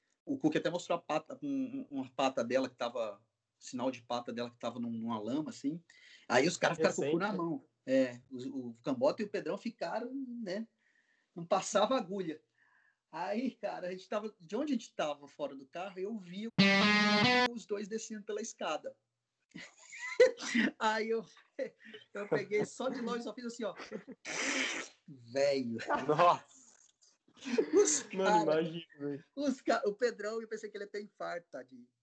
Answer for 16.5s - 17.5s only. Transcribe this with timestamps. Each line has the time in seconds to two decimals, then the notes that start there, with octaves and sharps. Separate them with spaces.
16.60 G3
16.81 G#3
17.24 B3